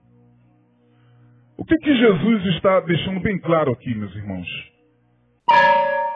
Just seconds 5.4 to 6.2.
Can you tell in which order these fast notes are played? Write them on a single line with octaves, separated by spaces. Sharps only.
A#5 D5 C#5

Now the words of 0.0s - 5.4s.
O que, que Jesus está deixando bem claro aqui, meus irmãos?